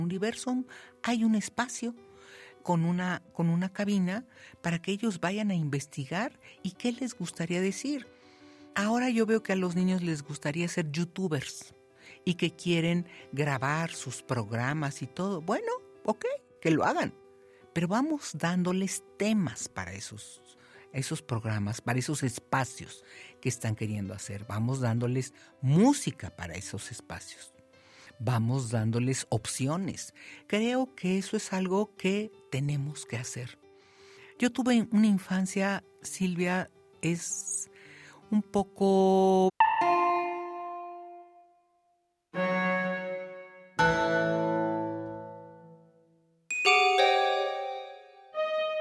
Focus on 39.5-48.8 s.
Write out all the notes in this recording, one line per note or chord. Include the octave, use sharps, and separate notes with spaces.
A5
F4
F#3 C#5
A2 E3 E4 A5 F#6
D#7
G4 G#4 F#5 D6 D7 D#7
C5 C#5 D#5 G5
D#5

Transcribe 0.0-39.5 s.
Universum hay un espacio con una, con una cabina para que ellos vayan a investigar y qué les gustaría decir. Ahora yo veo que a los niños les gustaría ser youtubers y que quieren grabar sus programas y todo. Bueno, ok, que lo hagan. Pero vamos dándoles temas para esos, esos programas, para esos espacios que están queriendo hacer. Vamos dándoles música para esos espacios. Vamos dándoles opciones. Creo que eso es algo que tenemos que hacer. Yo tuve una infancia, Silvia, es un poco